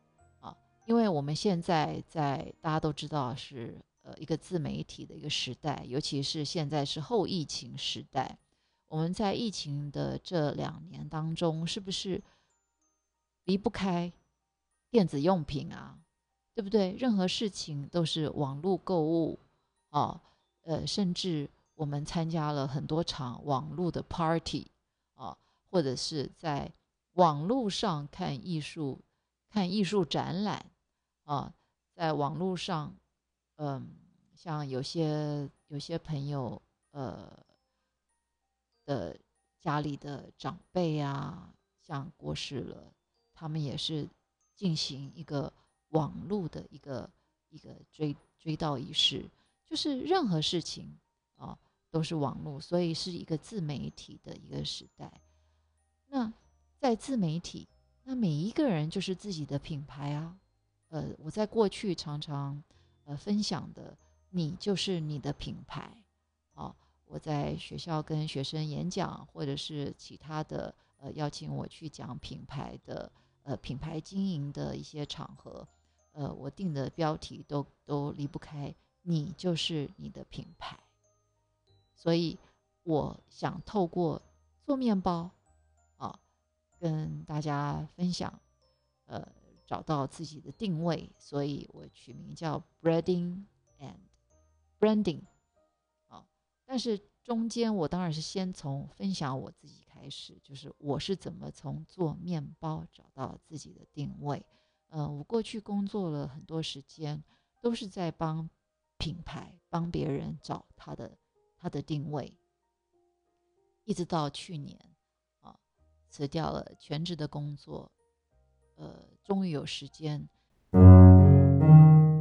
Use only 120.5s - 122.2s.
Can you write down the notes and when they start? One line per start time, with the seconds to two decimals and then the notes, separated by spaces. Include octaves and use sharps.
120.74 F#2
121.17 C#3
121.60 D#3